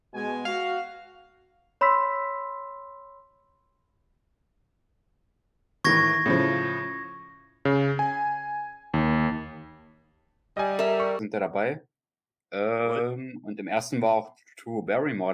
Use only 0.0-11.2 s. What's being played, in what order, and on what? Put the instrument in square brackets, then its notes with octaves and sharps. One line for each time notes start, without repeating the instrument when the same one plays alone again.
[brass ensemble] B2 G#3 G#5
[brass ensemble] F#4 [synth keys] F5
[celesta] C#5 B5 C6 E6 B6
[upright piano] A2 D#3 E3 [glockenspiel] C#6 G#6 A#6
[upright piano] A2 C#3 F3
[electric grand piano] C#3
G#5
D#2
[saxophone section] G3 [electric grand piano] D#5 G#5
[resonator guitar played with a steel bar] A#4 E5
[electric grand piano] C#6